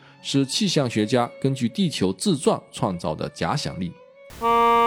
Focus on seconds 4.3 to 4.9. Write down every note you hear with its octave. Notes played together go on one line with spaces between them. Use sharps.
A#3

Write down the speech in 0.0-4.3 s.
是气象学家根据地球自转创造的假想力。